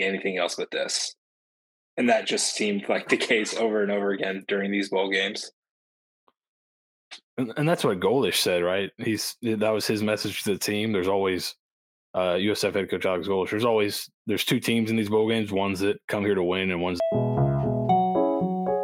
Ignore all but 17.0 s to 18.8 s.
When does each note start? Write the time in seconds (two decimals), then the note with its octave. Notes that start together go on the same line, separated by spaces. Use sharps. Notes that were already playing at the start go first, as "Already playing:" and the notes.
Already playing: E5
17.12 B2 G#3
17.37 C#2
17.63 B2 G#3
17.89 F#3 F#5
18.15 C#4 E4 G#4 C#5
18.41 F#3
18.66 G#4 C#5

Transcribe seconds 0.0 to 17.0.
anything else with this. And that just seemed like the case over and over again during these bowl games. And, and that's what Golesh said, right? He's that was his message to the team. There's always uh, USF head coach Alex Golesh. There's always there's two teams in these bowl games. Ones that come here to win, and ones